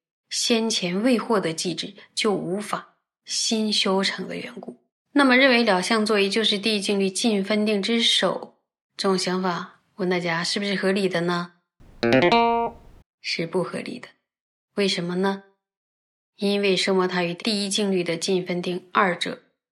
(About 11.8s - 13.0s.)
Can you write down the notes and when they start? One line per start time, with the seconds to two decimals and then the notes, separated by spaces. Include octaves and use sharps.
12.03 A#2
12.13 C3
12.22 F3
12.32 A#3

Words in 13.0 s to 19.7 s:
是不合理的。为什么呢？因为生摩他与第一静虑的尽分定二者，